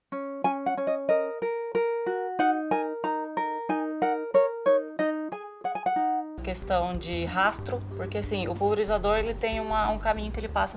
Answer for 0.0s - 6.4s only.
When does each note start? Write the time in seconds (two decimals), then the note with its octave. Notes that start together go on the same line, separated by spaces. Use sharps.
0.12 C#4
0.44 C#4 G#5
0.66 F#5
0.77 C#4
0.87 D#5
1.09 A#4 D#5
1.42 A#4
1.75 A#4
2.06 F#4
2.39 D#4 F#5
2.71 A#4 G#5
3.04 D#4 A#5
3.37 A#4
3.69 D#4 G#5
4.02 A#4 F#5
4.34 A#4 C#5
4.66 D#4 C#5
4.99 D#4 D#5
5.32 G#4 G#5
5.64 G#4 F#5
5.75 G#5
5.86 F#5
5.96 D#4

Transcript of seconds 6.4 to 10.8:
questão de rastro, porque assim, o pulverizador ele tem uma, um caminho que ele passa